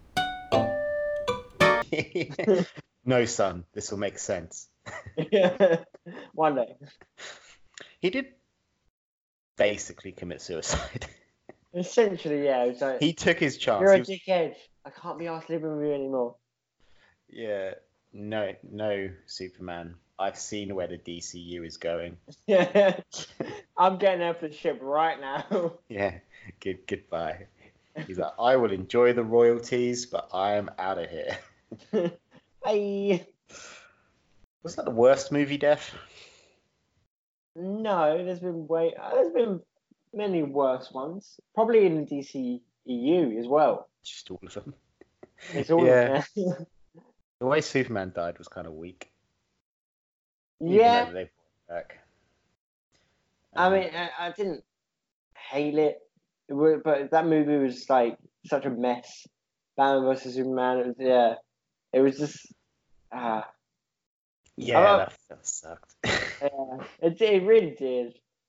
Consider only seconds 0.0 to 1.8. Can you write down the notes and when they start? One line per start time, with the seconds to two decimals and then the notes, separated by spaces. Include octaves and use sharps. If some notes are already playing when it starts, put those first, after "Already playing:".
0.17 F#5
0.52 A2 A3 C4 D5
1.28 B4 D6
1.61 A#3 D4 F#4 A4 D5 D#5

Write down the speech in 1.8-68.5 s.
no, son, this will make sense. yeah, One day. He did basically commit suicide. Essentially, yeah. Like, he took his chance. you're a was- dickhead. I can't be asked living with you anymore. yeah, no, no, Superman. I've seen where the DCU is going. Yeah. I'm getting off the ship right now. Yeah, good goodbye. He's like, I will enjoy the royalties, but I am out of here. Hey. Was that the worst movie death? No, there's been way. uh, There's been many worse ones. Probably in the DCEU as well. Just all of them. It's all Yeah. yeah. The way Superman died was kind of weak. even yeah. they brought it back. I Um, mean, I, I didn't hate it, it but that movie was like such a mess. Batman versus Superman. It was, yeah, it was just. Ah, yeah, I- that, that sucked. yeah, it, it really did.